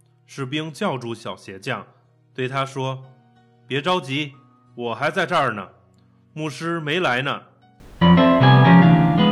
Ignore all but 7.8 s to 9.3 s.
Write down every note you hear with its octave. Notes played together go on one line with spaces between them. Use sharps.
F2 F3 F#3 D5 B5
C4 A4 C5 E5
C3 G3 B3 G#5
C#2 F3 C#4 G4 A#4
D2 E3 D4 F5
G#3 B3 B4